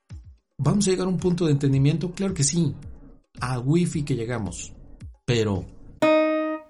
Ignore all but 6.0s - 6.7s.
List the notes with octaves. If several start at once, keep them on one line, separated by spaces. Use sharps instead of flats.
D#4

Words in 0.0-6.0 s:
¿Vamos a llegar a un punto de entendimiento? Claro que sí. A wifi que llegamos. Pero